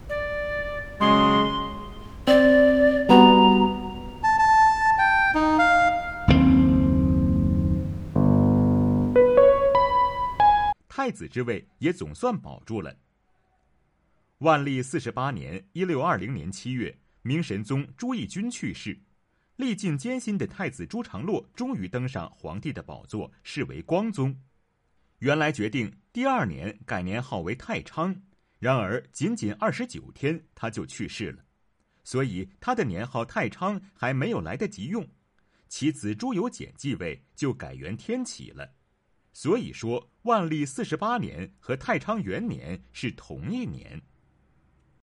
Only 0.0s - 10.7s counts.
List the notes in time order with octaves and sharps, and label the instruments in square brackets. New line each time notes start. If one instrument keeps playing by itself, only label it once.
[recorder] D5
[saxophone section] C#3 F#3 G#3 [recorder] C6
[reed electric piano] C4 [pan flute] D5
[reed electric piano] G3 B3 F#4 [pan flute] A#5
[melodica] A5
A5
G5
D#4
F5
[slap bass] F#1 D#2 A#2 C4
[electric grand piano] G1
B4
C#5
B5
G#5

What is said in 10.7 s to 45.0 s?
太子之位也总算保住了。万历四十八年（一六二零年）七月，明神宗朱翊钧去世，历尽艰辛的太子朱常洛终于登上皇帝的宝座，是为光宗。原来决定第二年改年号为太昌，然而仅仅二十九天他就去世了，所以他的年号太昌还没有来得及用，其子朱由检继位就改元天启了。所以说，万历四十八年和太昌元年是同一年。